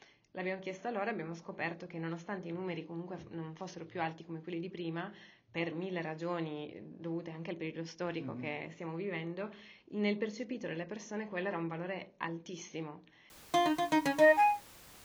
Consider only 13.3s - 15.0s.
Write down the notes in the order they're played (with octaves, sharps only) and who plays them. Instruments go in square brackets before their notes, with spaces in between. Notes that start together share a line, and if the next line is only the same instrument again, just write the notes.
[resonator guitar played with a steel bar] F4
D#4
F4
D#4
C#4
[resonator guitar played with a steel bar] D#4 [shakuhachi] D#5
[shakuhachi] G#5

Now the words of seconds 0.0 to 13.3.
L'abbiamo chiesto a loro e abbiamo scoperto che nonostante i numeri comunque non fossero più alti come quelli di prima, per mille ragioni dovute anche al periodo storico mm-hmm. che stiamo vivendo, nel percepito delle persone quello era un valore altissimo.